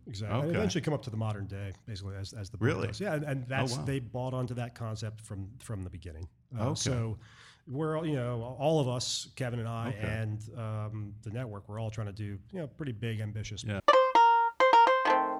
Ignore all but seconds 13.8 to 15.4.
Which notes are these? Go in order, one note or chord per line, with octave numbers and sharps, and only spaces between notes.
D5
C5
A#4
C5
A#4
C5
D#3 A3 C4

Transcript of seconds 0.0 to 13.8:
Exactly. And eventually come up to the modern day, basically, as, as the book Really? does. Yeah, and, and that's wow. they bought onto that concept from from the beginning. Uh, Okay. So we're all- you know all of us, Kevin and I, and um, the network, we're all trying to do you know pretty big, ambitious Yeah.